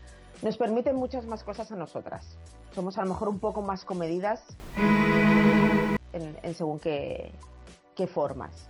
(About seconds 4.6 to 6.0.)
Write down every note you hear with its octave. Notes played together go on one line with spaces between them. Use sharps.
D#3 G#3 A3 E4 B4